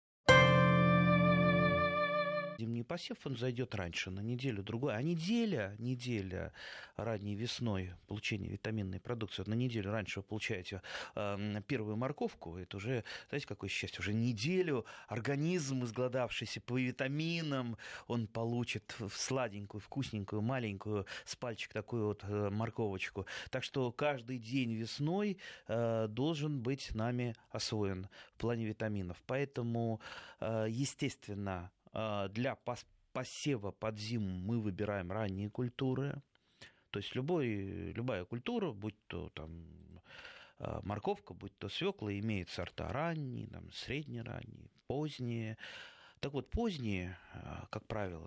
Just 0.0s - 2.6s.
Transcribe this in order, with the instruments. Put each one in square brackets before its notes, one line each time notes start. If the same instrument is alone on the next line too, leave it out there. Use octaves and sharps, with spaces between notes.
[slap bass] F1 [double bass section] D3 F3 [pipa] C5 [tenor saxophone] D5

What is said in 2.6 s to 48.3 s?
зимний посев он зайдет раньше, на неделю другую. А неделя, неделя ранней весной получения витаминной продукции, вот на неделю раньше вы получаете э, первую морковку, это уже, знаете, какое счастье, уже неделю организм, изгладавшийся по витаминам, он получит в сладенькую, вкусненькую, маленькую с пальчик такую вот э, морковочку. Так что каждый день весной э, должен быть нами освоен в плане витаминов. Поэтому, э, естественно, для посева под зиму мы выбираем ранние культуры. То есть любой, любая культура, будь то там, а, морковка, будь то свекла, имеет сорта ранние, там, среднеранние, поздние. Так вот, поздние, а, как правило,